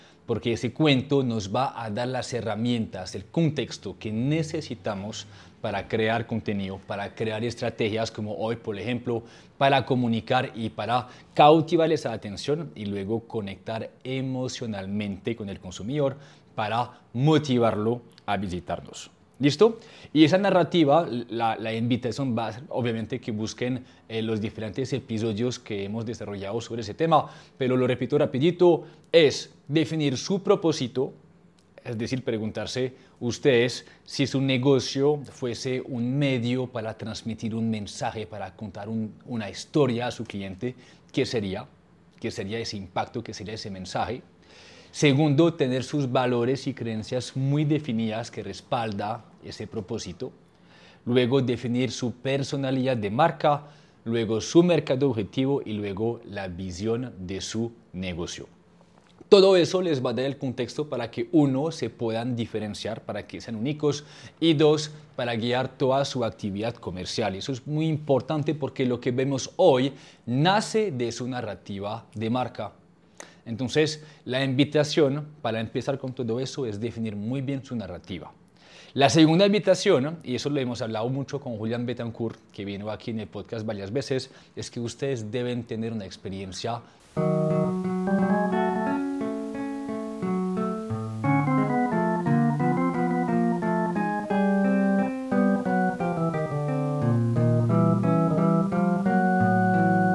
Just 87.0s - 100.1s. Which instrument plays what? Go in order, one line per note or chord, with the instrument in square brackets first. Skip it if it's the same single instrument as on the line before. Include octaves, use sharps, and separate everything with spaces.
[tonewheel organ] D#3 [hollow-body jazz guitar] F#3
[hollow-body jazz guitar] F#3
F#3
[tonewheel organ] G3
[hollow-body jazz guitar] F#3 [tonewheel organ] G3
[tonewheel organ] G#3
[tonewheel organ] A3 [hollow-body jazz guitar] F#4
[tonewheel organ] A3
[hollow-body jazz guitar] C#4
A3
C#4
A3
F#3
A3
A2
[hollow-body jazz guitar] D3 [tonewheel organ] C#4
[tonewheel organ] C4
[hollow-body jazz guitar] G#3
[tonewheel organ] B3
[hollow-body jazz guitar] F3 [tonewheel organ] A3
[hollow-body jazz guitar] D3 [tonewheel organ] A#3
[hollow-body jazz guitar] F3 [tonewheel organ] B3
[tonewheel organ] C4
[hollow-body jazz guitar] F3 [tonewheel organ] B3
[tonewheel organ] B3
[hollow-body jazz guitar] F3 [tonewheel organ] A#3
[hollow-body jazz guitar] F3 [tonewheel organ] A3
[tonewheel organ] G#3 [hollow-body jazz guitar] D#4
[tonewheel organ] G3 [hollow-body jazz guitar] G#4
[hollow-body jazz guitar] C4
C4
[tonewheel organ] G3 [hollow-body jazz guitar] B3
[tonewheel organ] F#3 [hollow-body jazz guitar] B3
[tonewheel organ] F3 [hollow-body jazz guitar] G4
[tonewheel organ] E3
[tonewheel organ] D#3 [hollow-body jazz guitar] G4
[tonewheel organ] D3
[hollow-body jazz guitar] C4
A#2
[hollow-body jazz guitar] A#2 [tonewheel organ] D#3
[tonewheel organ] E3 [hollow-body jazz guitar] G3
[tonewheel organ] E3 [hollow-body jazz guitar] C#4
[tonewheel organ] D#3
[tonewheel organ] E3 [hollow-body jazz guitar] G3
[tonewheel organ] F3 [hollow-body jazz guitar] G3
[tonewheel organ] F#3 [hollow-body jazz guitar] A#3
[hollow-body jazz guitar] A2
E3